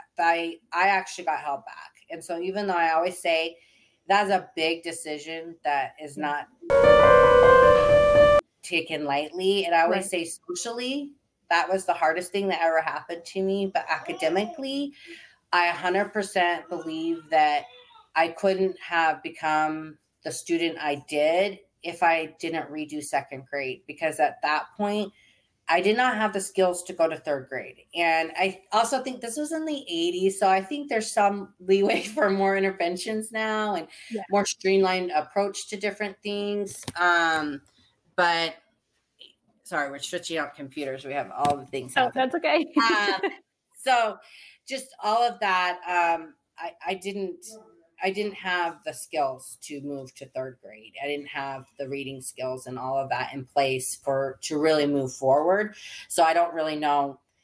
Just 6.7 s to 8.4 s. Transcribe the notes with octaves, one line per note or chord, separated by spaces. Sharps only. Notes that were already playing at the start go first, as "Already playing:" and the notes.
Already playing: A#4 B4 C#5
D5
B4
C5
B4
C5
D5
D5
D5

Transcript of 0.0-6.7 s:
I, I actually got held back and so, even though I always say that's a big decision that is not